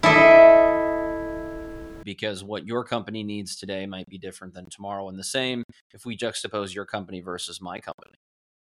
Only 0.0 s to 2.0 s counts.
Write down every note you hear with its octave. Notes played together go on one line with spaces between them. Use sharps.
E4 A4 D#5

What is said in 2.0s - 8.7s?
Because what your company needs today might be different than tomorrow and the same if we juxtapose your company versus my company.